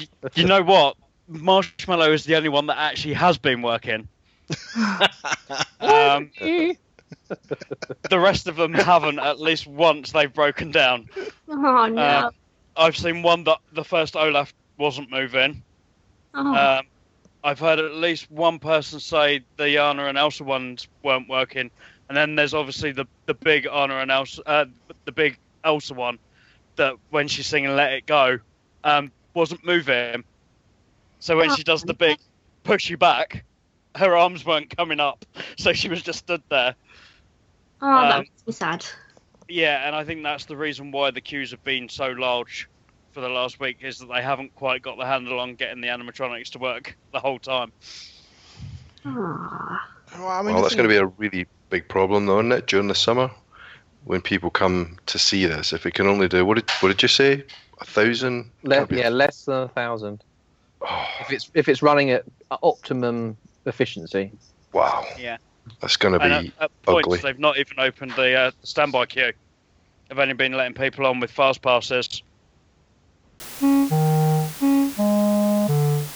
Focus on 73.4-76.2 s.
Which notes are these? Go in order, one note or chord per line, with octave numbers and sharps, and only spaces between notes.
C#4
D#3
C#4
G#3
D3